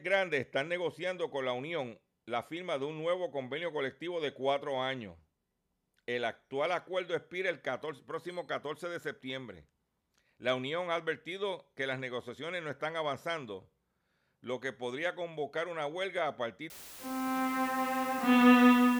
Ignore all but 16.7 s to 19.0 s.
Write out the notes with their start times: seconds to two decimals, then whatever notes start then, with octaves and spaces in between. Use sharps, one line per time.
17.03 C4
18.20 B3